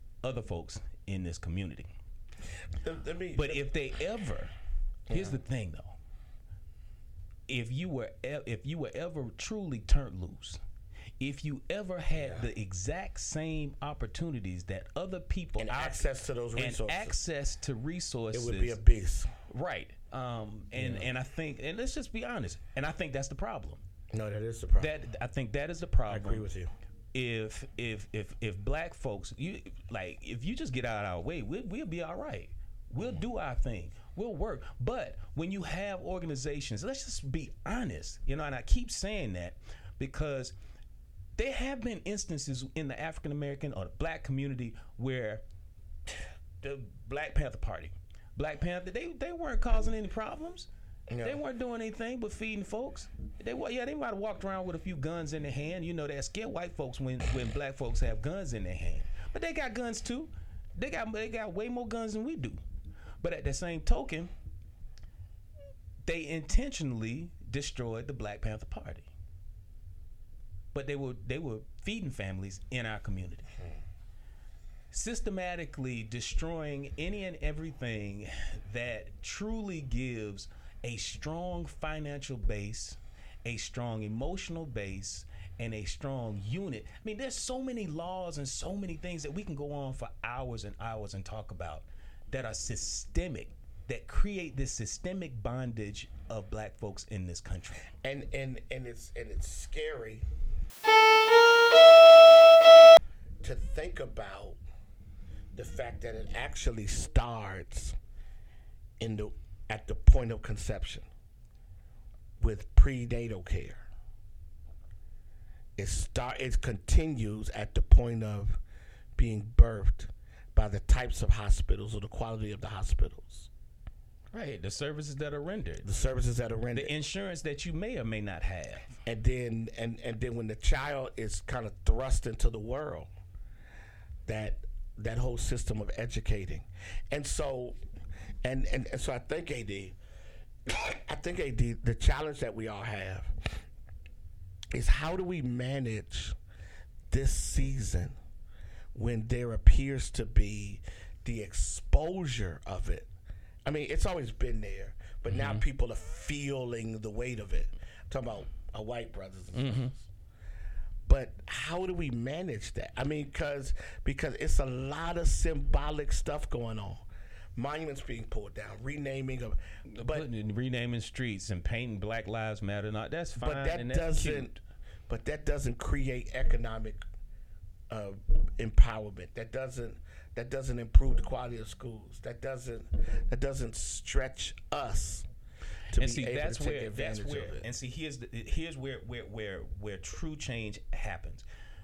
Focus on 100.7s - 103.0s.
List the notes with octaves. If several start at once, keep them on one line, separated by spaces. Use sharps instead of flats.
A4
A#4
E5
E5